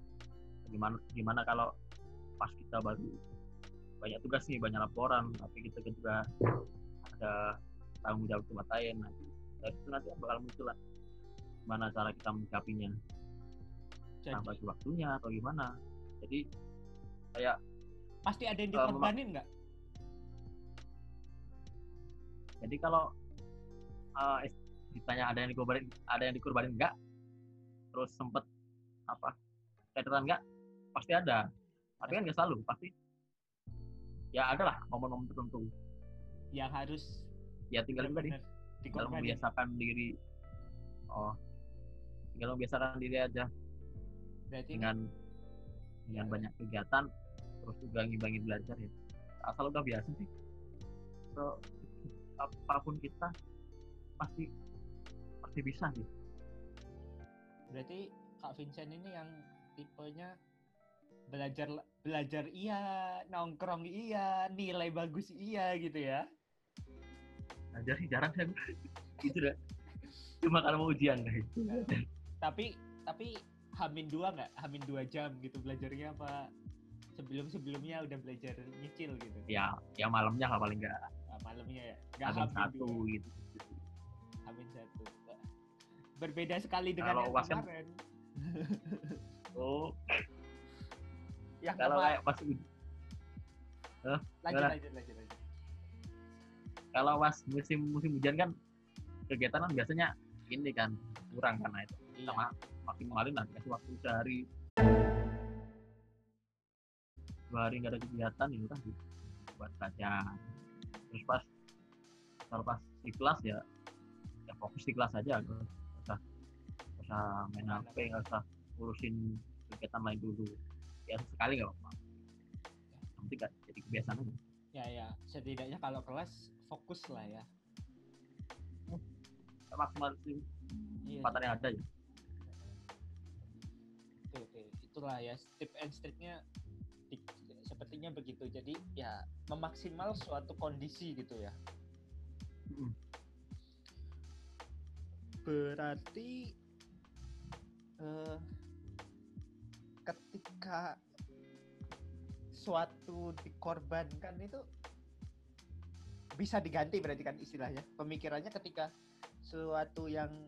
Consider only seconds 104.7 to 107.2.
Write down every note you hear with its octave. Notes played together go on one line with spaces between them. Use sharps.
A1 A2 A3 A#3 A4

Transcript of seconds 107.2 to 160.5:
dua hari nggak ada kegiatan ya udah gitu. buat baca terus pas kalau pas di kelas ya ya fokus di kelas aja nggak usah nggak usah main. HP nggak usah ngurusin kegiatan lain dulu ya sekali nggak apa-apa nanti kan jadi kebiasaan aja Ya ya, setidaknya kalau kelas fokus lah ya. Maksimal sih Iya. kesempatan yang ada ya Oke, oke. Itulah ya tip and triknya di- sepertinya begitu. Jadi ya memaksimal suatu kondisi gitu ya. Mm. Berarti eh, ketika suatu dikorbankan itu bisa diganti berarti kan istilahnya. Pemikirannya ketika suatu yang